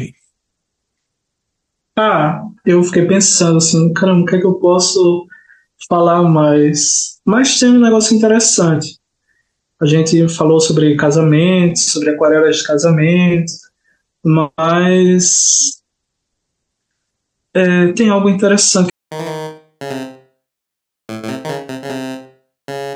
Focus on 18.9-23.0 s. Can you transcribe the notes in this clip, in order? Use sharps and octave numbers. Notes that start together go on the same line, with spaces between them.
D#3
E3
D#3
C#3
C3
A2
A2
C3
D#3
C#3
C3
C#3
C3
C#3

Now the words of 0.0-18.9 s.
aí. Ah, eu fiquei pensando assim, caramba, o que é que eu posso falar mais? Mas tem um negócio interessante. A gente falou sobre casamento, sobre aquarelas de casamento, mas é, tem algo interessante